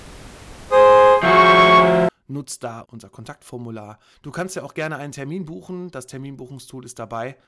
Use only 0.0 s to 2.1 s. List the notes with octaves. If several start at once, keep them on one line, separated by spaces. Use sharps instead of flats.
G#4 C5 D#6
F3 C#4 F#4 G#4 E5 C#6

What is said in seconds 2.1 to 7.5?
nutzt da unser Kontaktformular. Du kannst ja auch gerne einen Termin buchen. Das Terminbuchungstool ist dabei.